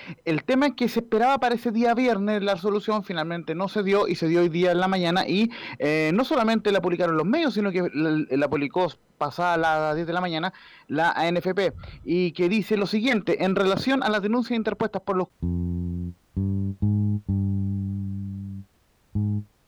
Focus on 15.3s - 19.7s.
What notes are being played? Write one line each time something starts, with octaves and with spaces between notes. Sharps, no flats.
F2
G2
G#2
G2
G#2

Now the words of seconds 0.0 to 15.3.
el tema es que se esperaba para ese día viernes la resolución, finalmente no se dio y se dio hoy día en la mañana y eh, no solamente la publicaron los medios, sino que la, la publicó pasada las 10 de la mañana la ANFP y que dice lo siguiente, en relación a las denuncias interpuestas por los